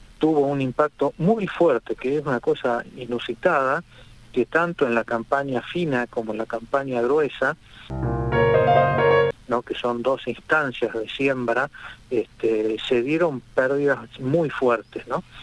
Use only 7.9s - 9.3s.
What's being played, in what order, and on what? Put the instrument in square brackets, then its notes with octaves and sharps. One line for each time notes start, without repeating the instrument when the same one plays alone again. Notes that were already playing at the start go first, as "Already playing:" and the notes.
Already playing: [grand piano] C2
A#2
F#1 A#4 C#5
C5 D#5
F#1
F5
C5 D#5
F#1
A#4 C#5
C#5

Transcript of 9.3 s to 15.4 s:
que son dos instancias de siembra, este, se dieron pérdidas muy fuertes.